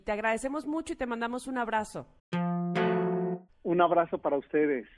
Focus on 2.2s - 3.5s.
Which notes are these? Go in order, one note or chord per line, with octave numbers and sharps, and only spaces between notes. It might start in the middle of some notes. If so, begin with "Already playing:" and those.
F3
F3 F#3 A3 F#4